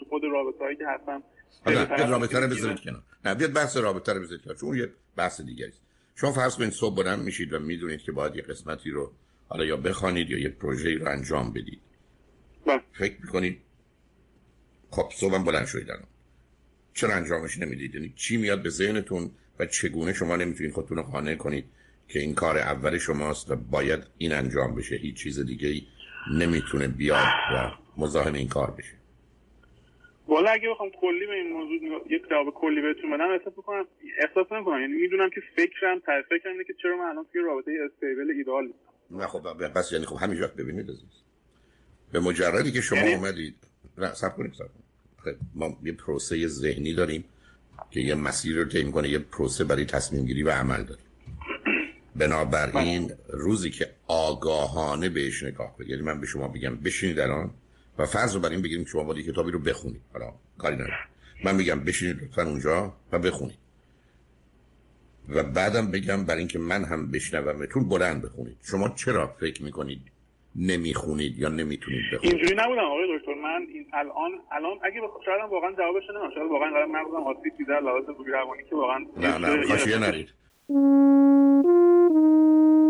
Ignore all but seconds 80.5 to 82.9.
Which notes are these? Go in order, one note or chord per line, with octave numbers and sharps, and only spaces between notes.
C#4
F4
D#4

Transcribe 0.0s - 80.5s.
تو خود رابطه هایی که هستم حالا رابطه رو بذارید کنار. نه بیاد بحث رابطه رو بذارید کنار. چون یه بحث دیگری است. شما فرض کنید صبح بلند میشید و می‌دونید که باید یه قسمتی رو حالا یا بخوانید یا یه پروژه رو انجام بدید. بله. فکر می‌کنید خب صبح بلند شدید الان. چرا انجامش نمی‌دید؟ یعنی چی میاد به ذهنتون و چگونه شما نمی‌تونید خودتون رو قانع کنید که این کار اول شماست و باید این انجام بشه؟ هیچ چیز دیگه ای نمی‌تونه بیاد و مزاحم این کار بشه. والا اگه بخوام کلی به این موضوع یک جواب کلی بهتون بدم احساس می‌کنم احساس نمی‌کنم. یعنی می‌دونم که فکرم تا فکرم اینه که چرا من الان توی رابطه استیبل ایدال نه خب پس یعنی خب همینجا ببینید عزیز. به مجردی که شما یعنی... اومدید. نه سب کنید سب کنید ما یه پروسه ذهنی داریم که یه مسیر رو طی کنه یه پروسه برای تصمیم گیری و عمل داریم. بنابراین روزی که آگاهانه بهش نگاه کنید یعنی من به شما بگم بشینید الان و فرض رو بر این بگیریم شما باید کتابی رو بخونید. حالا کاری نداره من بگم بشینید لطفا اونجا و بخونید. و بعدم بگم برای اینکه من هم بشنومتون بلند بخونید. شما چرا فکر می‌کنید نمی‌خونید یا نمی‌تونید بخونید؟ اینجوری نبودم آقای دکتر. من این الان الان اگه شاید واقعا جوابش نمی‌دونم شاید واقعا قرار مغزم آسیب دیده روی روانی که واقعا نه نه خواهشیه نرید